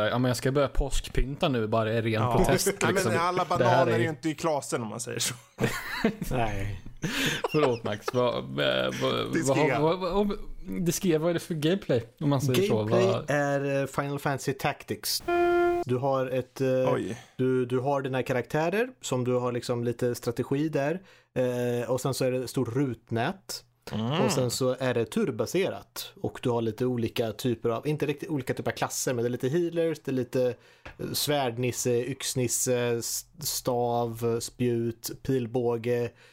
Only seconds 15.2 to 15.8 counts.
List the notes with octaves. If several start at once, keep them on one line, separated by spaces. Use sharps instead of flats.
F4